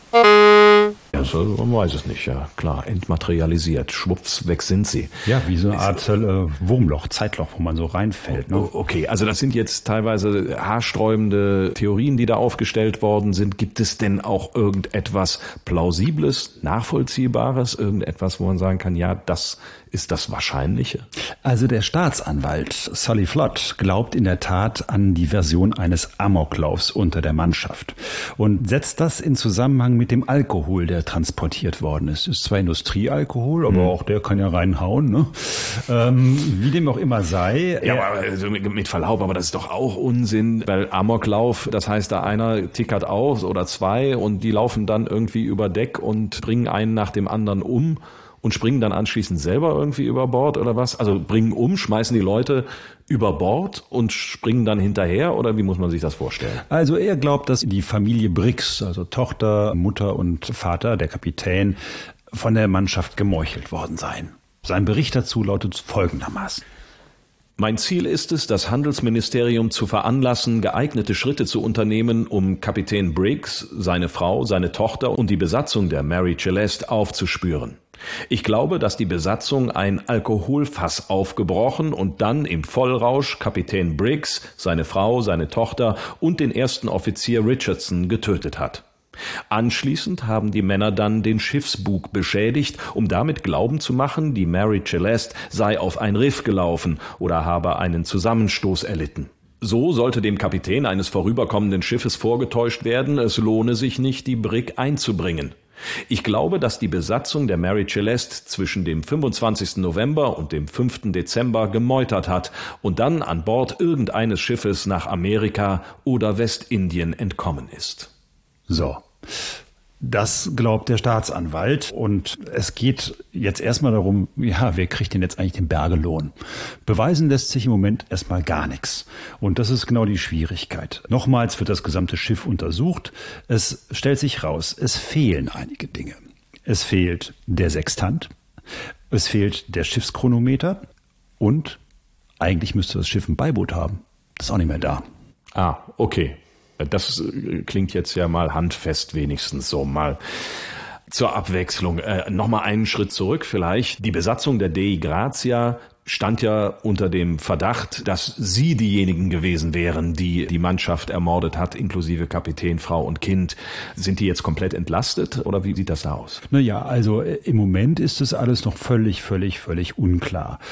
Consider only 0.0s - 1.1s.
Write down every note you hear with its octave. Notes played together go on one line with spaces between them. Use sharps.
A#3
G#3